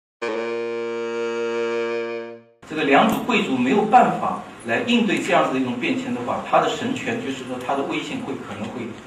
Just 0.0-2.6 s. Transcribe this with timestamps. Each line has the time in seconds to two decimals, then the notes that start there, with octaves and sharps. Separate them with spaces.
0.22 A#2
0.29 A2
0.35 A#2